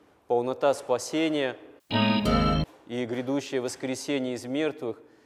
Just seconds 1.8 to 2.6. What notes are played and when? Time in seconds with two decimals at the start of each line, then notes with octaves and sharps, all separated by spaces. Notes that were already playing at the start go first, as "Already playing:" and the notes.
1.91 A2 G#3 A#3 B3 D#4 G#5
2.25 G1 D#2 C#3 G#3 C4 C5 F5 E6